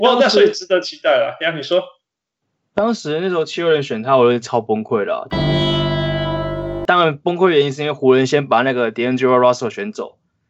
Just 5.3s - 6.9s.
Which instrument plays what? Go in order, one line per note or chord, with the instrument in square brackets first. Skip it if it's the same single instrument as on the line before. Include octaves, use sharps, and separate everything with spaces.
[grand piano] G1 [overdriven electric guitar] E4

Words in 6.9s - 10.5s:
当然，崩溃原因是因为湖人先把那个 D'Angelo Russell 选走。